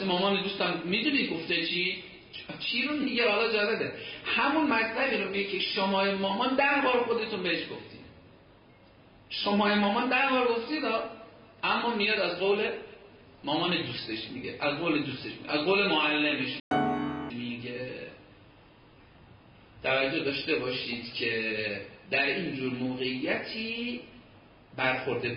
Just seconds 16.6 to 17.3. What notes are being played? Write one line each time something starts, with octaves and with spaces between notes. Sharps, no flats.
E2 D3 A3 F#5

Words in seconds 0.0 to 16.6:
مامان دوستم می‌دونی گفته چی؟ چی رو میگه؟ حالا جالبه. همون مطلبی رو میگه که شما مامان در بار خودتون بهش گفتید. شما مامان در بار گفتید اما میاد از قول مامان دوستش میگه. از قول دوستش میگه. از قول معلمش